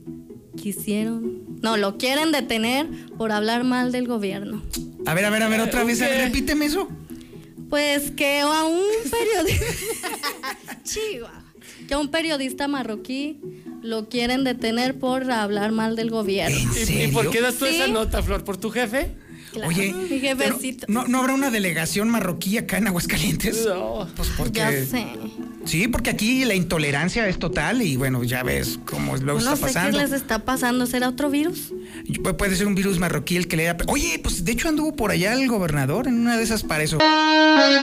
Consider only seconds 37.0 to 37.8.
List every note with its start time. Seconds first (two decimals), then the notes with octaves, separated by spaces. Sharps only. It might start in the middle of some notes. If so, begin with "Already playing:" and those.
Already playing: D#4
37.56 C#4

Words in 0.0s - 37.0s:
quisieron, no, lo quieren detener por hablar mal del gobierno. A ver, a ver, a ver, otra vez, a ver, repíteme eso. Pues que a un periodista. Chihuahua. Que a un periodista marroquí lo quieren detener por hablar mal del gobierno. ¿Y, y por qué das tú Sí. esa nota, Flor? ¿Por tu jefe? Claro, Oye. ¿No, ¿No habrá una delegación marroquí acá en Aguascalientes? No. Pues porque. Ya sé. Sí, porque aquí la intolerancia es total y bueno, ya ves cómo luego no está sé pasando. qué les está pasando. ¿Será otro virus? Pu- Puede ser un virus marroquí el que le haya. Oye, pues de hecho anduvo por allá el gobernador en una de esas para eso